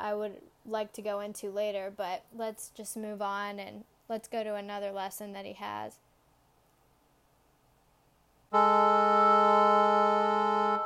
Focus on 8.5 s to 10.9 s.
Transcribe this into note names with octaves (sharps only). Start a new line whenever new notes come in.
G#3 A4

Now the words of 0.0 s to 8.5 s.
I would like to go into later, but let's just move on and let's go to another lesson that he has.